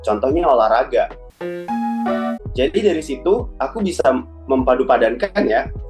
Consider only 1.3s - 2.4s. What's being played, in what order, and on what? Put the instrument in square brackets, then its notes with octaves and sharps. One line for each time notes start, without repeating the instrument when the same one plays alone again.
[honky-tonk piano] F3
[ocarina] A#3 [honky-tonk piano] G#5
[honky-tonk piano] F#4 D5 E5